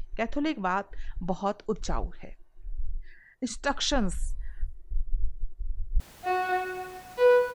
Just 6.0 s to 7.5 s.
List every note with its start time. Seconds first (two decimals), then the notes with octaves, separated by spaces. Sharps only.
6.25 F#4
7.18 B4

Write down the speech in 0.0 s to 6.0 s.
कैथोलिकवाद बहुत उपजाऊ है। इंस्ट्रक्शंस